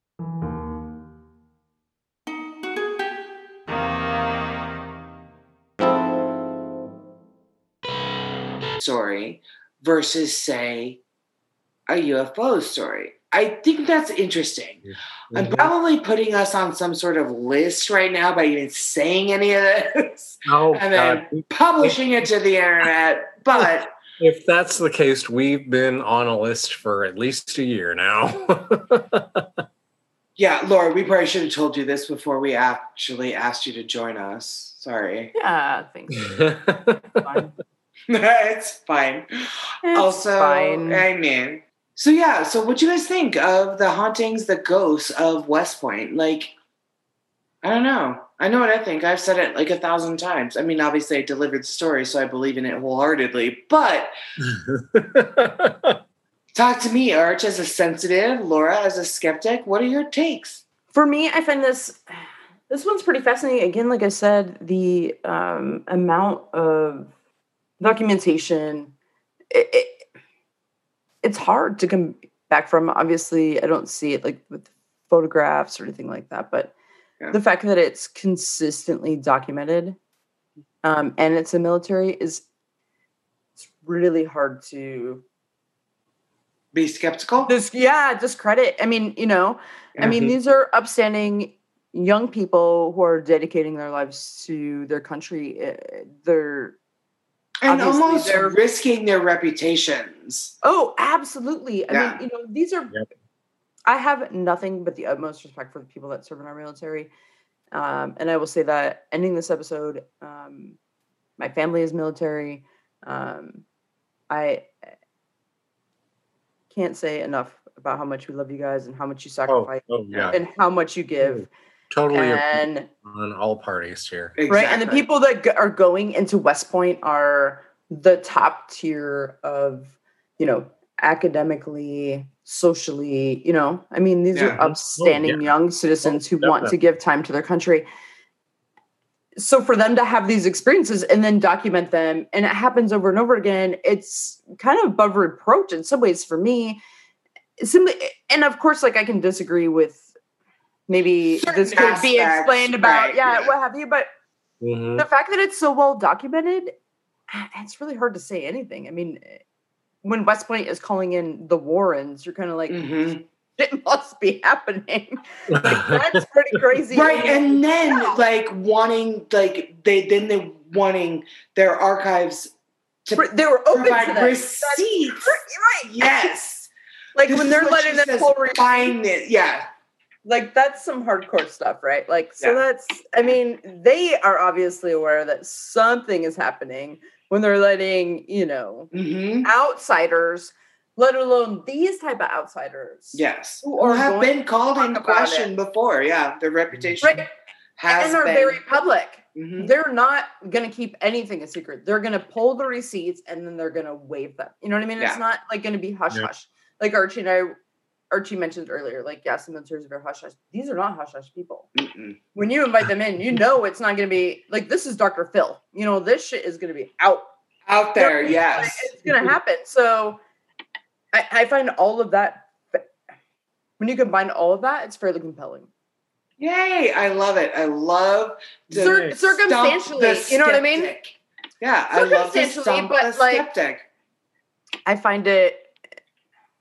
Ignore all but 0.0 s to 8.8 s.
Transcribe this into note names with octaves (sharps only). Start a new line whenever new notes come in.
E3
D#2
D#4
F#4
G#4
G4
E2 C3 D#3 A#3
G#2 F3 C4 E4 A4
C2 B4
A4 B4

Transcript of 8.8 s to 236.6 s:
story versus, say, a UFO story. I think that's interesting. I'm Mhm. probably putting us on some sort of list right now by even saying any of this Oh and God! then publishing it to the internet. But If that's the case, we've been on a list for at least a year now. yeah, Laura, we probably should have told you this before we actually asked you to join us. Sorry. yeah thanks fine. it's fine. It's also, fine. I mean, so yeah. So, what do you guys think of the hauntings, the ghosts of West Point? Like, I don't know. I know what I think. I've said it like a thousand times. I mean, obviously, I delivered the story, so I believe in it wholeheartedly. But talk to me, Arch, as a sensitive, Laura as a skeptic. What are your takes? for me i find this this one's pretty fascinating again like i said the um, amount of documentation it, it, it's hard to come back from obviously i don't see it like with photographs or anything like that but Yeah. the fact that it's consistently documented um, and it's a military is it's really hard to Be skeptical. this yeah discredit i mean you know I mean, Mhm. these are upstanding young people who are dedicating their lives to their country. Uh, They're and obviously almost they're- risking their reputations. oh, absolutely. I Yeah. mean, you know, these are. Yep. I have nothing but the utmost respect for the people that serve in our military, um, and I will say that ending this episode, um, my family is military. Um, I can't say enough about how much we love you guys and how much you oh, sacrifice oh, yeah, and how much you give. Totally And on all parties here. right and the people that g- are going into west point are the top tier of you know academically socially you know i mean these Yeah. are upstanding Oh, yeah. young oh, citizens who want to give time to their country so for them to have these experiences and then document them and it happens over and over again it's kind of above reproach in some ways for me simply and of course like i can disagree with maybe Certain this could be explained about right, yeah, yeah. what have you but Mhm. the fact that it's so well documented it's really hard to say anything i mean when west point is calling in the warrens you're kind of like Mhm. it must be happening like, that's pretty crazy right and then Yeah. like wanting like they then they wanting their archives to Pr- they were open provide that. receipts That's right yes like This when is they're letting she them says, pull re- find it yeah like that's some hardcore stuff right like so Yeah. that's i mean they are obviously aware that something is happening when they're letting you know hmm outsiders let alone these type of outsiders. Yes. Who Who are have been called talk in about question before. Yeah. Their reputation Right. has and are been. very public. Mhm. They're not going to keep anything a secret. They're going to pull the receipts and then they're going to waive them. You know what I mean? Yeah. It's not like going to be hush Yeah. hush. Like Archie and I, Archie mentioned earlier, like, yeah, some answers are very hush hush. These are not hush hush people. Mm-mm. When you invite them in, you know it's not going to be like, this is Dr. Phil. You know, this shit is going to be out. Out there, Like, yes. it's going to happen. So I, I find all of that, when you combine all of that, it's fairly compelling. Yay! I love it. I love the Cir- circumstantially, the you know what I mean? Yeah, I love the stump but, the like- skeptic. I find it,